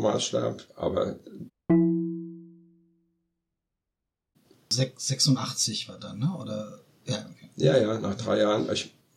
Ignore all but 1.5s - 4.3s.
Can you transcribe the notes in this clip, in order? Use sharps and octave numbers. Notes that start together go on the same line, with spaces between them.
F3 E4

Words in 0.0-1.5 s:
Maßstab, aber